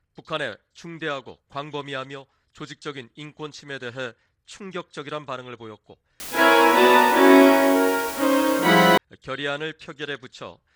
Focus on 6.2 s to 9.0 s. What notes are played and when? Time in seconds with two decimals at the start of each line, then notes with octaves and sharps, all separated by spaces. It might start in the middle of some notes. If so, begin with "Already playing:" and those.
6.35 C4 E4 A#4 B4 C#5 G#5
6.73 B3 F#4 B4 D5 A5 A#5
7.12 C#4 E4 F#4 A#4
7.72 A#4
8.15 C#4 D#4 C5
8.62 F3 G3 G#3 E4 F#5 B5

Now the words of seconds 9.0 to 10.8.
결의안을 표결에 붙여